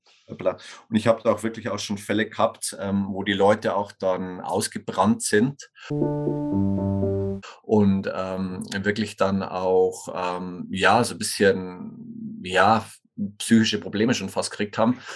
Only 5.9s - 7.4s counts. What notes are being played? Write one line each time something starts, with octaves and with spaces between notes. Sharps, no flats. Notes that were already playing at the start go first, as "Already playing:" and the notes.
Already playing: D3
D4
D4
G2
G2
G3